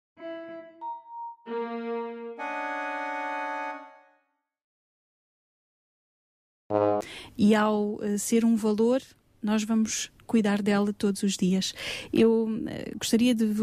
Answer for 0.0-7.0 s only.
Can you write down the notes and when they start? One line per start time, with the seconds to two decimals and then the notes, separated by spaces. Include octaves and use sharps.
0.19 E4
0.81 A#5
1.47 A#3
2.38 C#4 D4 D#5 F#5 G#5
6.71 G#2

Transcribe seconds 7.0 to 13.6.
E ao uh, ser um valor, nós vamos cuidar dela todos os dias. Eu uh, gostaria de